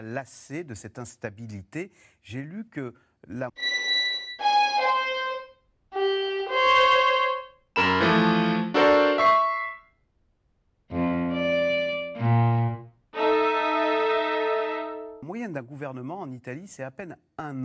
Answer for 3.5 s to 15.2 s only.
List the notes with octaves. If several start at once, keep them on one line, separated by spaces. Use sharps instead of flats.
B6
G#5
C5
G4
C5 C#5
F#2 A#4 B5 E7
E3 F3 A3
D4 F#4 A4 A#4 C5 D5
E5 C#6 C7
F2
D5
A#2
D#4 A4 E5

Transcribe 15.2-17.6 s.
moyenne d'un gouvernement en Italie, c'est à peine un